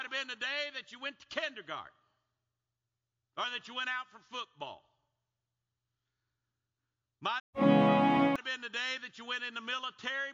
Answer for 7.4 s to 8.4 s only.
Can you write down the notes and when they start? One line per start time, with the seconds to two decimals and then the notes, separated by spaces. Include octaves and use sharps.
7.58 C#3 E3 G#3 B3 C#4